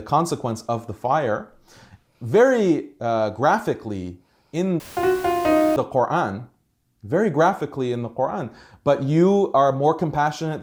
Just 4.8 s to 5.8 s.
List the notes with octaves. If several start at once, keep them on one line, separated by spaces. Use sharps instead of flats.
F4
F#4
F4
D#4